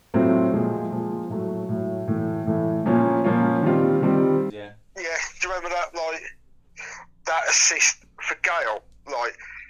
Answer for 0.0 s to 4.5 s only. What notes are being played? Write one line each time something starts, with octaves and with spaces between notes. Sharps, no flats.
A2 F#3 A3 C4 F4
A#2 F3 G#3
A#2 F3 G#3
A2 F#3 A3
A2 F#3 A3
A2 E3 A3
A2 E3 A3
A#2 F3 A#3 C#4 F4
A#2 F3 A#3 C#4 F4
D#3 G3 C4 F4
D#3 G3 C4 F4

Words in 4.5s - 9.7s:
Yeah, Yeah, do you remember that? Like that assist for Gayle, like